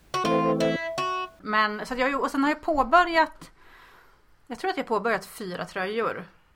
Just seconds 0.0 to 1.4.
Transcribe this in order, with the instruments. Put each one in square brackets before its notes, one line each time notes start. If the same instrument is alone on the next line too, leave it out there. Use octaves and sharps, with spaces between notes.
[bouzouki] F#4
[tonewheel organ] E3 A3 C4 [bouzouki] F4
[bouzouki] E4
F#4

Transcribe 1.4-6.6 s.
Men så att jag, och sen har jag påbörjat Jag tror att jag har påbörjat fyra tröjor.